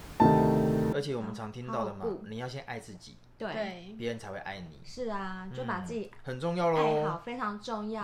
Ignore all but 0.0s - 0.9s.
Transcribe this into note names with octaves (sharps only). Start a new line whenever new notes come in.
D2 C3 D#3 A3 A5